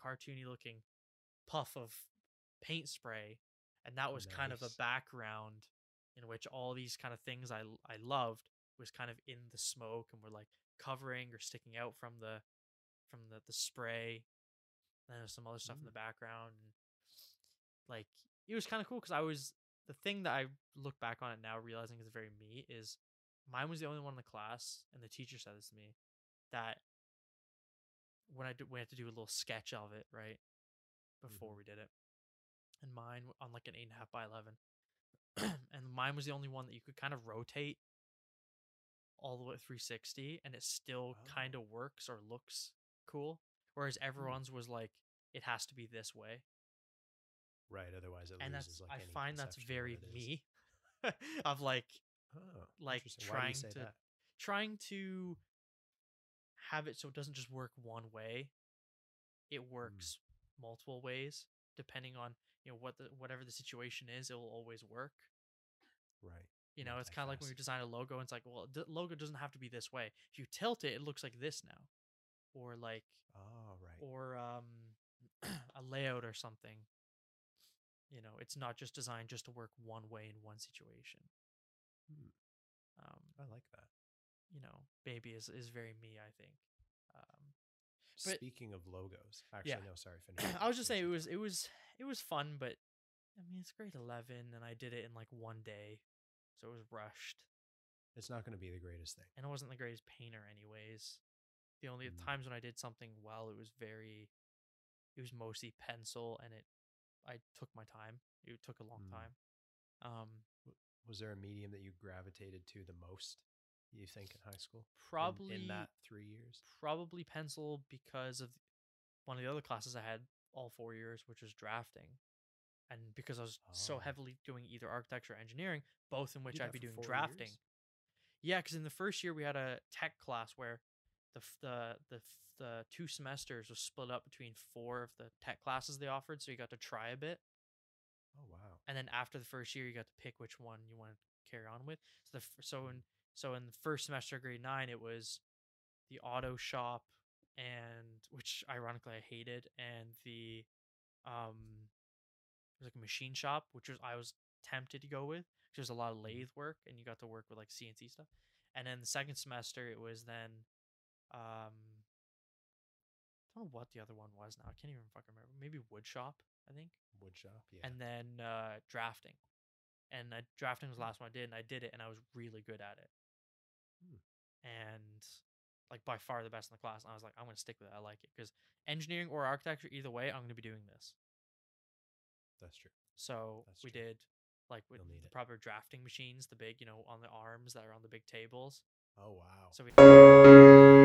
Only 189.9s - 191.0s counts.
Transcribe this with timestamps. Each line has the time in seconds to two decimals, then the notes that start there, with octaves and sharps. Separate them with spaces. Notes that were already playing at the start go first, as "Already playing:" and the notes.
189.98 C#3 C#5
190.44 C#3